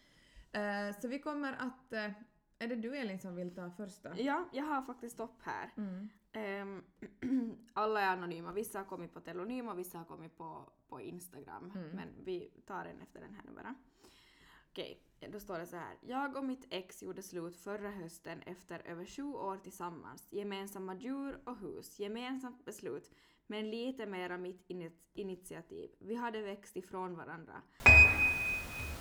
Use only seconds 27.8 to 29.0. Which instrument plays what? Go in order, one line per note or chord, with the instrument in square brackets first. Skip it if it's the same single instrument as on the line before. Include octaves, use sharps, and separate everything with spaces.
[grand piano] D#7